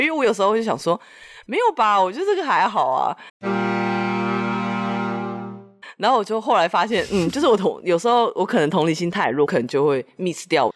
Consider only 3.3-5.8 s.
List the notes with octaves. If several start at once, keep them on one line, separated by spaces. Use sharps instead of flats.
A#2 G3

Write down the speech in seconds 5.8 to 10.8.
然后我就后来发现，嗯， 就是我同有时候我可能同理心太弱，可能就会 miss 掉。